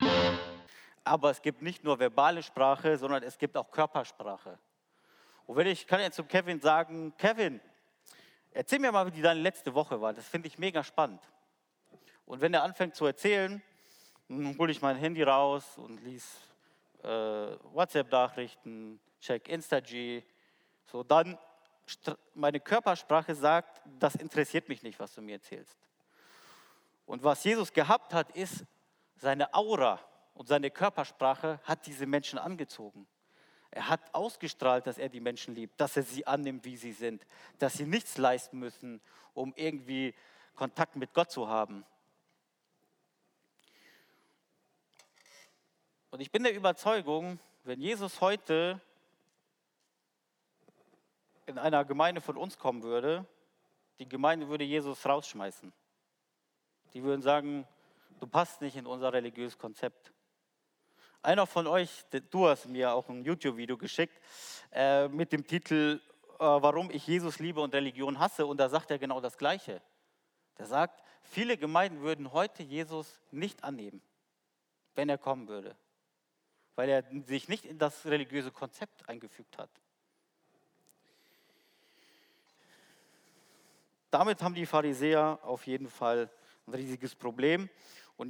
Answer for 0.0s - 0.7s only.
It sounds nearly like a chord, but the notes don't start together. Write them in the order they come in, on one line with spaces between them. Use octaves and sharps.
C4 A4 C5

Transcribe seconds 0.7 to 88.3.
Aber es gibt nicht nur verbale Sprache, sondern es gibt auch Körpersprache. Und wenn ich kann jetzt zu Kevin sagen, Kevin, erzähl mir mal, wie deine letzte Woche war. Das finde ich mega spannend. Und wenn er anfängt zu erzählen, hole ich mein Handy raus und lies äh, WhatsApp-Nachrichten, check Insta-G, so, dann meine Körpersprache sagt, das interessiert mich nicht, was du mir erzählst. Und was Jesus gehabt hat, ist seine Aura und seine Körpersprache hat diese Menschen angezogen. Er hat ausgestrahlt, dass er die Menschen liebt, dass er sie annimmt, wie sie sind, dass sie nichts leisten müssen, um irgendwie Kontakt mit Gott zu haben. Und ich bin der Überzeugung, wenn Jesus heute in einer Gemeinde von uns kommen würde, die Gemeinde würde Jesus rausschmeißen. Die würden sagen, du passt nicht in unser religiöses Konzept. Einer von euch, du hast mir auch ein YouTube-Video geschickt äh, mit dem Titel, äh, warum ich Jesus liebe und Religion hasse. Und da sagt er genau das Gleiche. Der sagt, viele Gemeinden würden heute Jesus nicht annehmen, wenn er kommen würde, weil er sich nicht in das religiöse Konzept eingefügt hat. Damit haben die Pharisäer auf jeden Fall ein riesiges Problem. Und